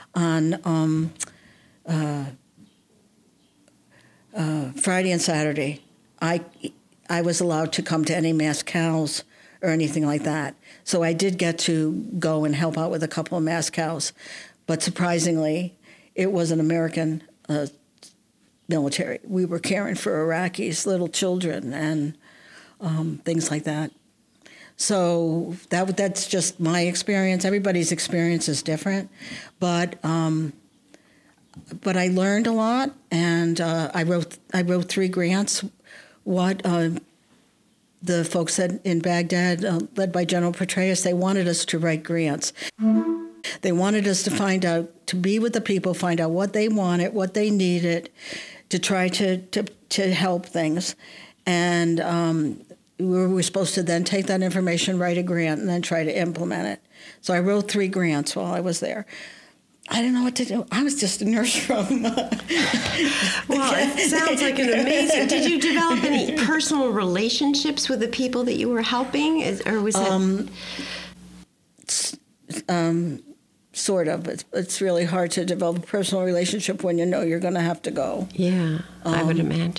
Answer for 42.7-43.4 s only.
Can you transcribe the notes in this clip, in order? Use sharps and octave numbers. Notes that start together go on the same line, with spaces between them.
A3
E4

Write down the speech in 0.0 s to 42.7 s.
on um, uh, uh, Friday and Saturday, I I was allowed to come to any mass cals or anything like that. So I did get to go and help out with a couple of mass cals. But surprisingly, it was an American uh, military. We were caring for Iraqis, little children, and um, things like that. So that that's just my experience. Everybody's experience is different, but um, but I learned a lot, and uh, I wrote I wrote three grants. What uh, the folks in Baghdad, uh, led by General Petraeus, they wanted us to write grants.